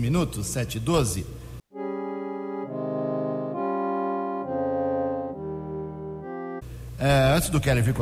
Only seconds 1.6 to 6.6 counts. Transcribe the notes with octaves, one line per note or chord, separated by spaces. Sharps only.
G3 C#4 G#4
C3 D#3 G#3
G3 C#4 F4
F2 C#3 F3 C4
D#2 D#3 G3
F3 C4 G4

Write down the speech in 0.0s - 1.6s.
minutos, 7 e 12.